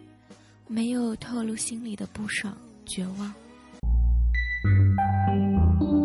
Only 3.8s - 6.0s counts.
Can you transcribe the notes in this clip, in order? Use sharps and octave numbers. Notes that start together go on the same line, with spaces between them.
A#1
B6
G2
G5
G3
E2
D4